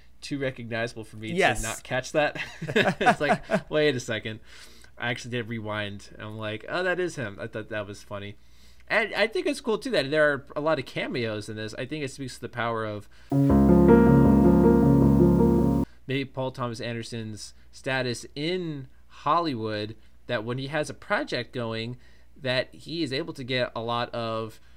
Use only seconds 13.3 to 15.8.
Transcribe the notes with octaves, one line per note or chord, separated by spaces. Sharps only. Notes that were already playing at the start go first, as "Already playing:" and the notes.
C#3
C#2
F3
A#3
C#3
C#2
F3
A#3
C#3
C#2
F3
A#3
C#3